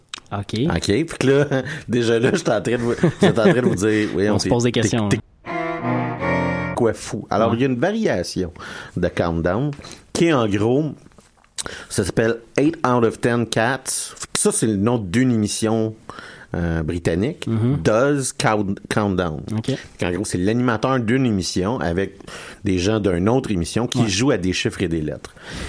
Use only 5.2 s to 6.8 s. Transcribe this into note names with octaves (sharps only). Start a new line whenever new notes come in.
E3 E4 F4
B2 D#3 F3
F2 C3 D4 A#4 C#5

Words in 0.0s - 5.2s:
OK. OK? Puis que là, déjà là, j'étais en train de vous, en train de vous dire, oui, On se pose des questions, T'es, hein.